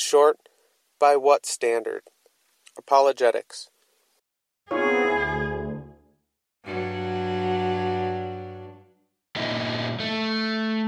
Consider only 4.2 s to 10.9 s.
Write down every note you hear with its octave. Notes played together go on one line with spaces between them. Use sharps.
B3 C4 D#4 F4 G#4 C#5
D2 E4
G2 F#3 D4
A#2 G3 D#4 E4
A3